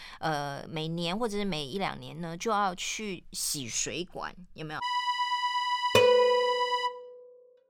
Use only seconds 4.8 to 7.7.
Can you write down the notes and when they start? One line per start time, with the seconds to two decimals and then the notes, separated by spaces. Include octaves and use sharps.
4.81 B5
5.95 B4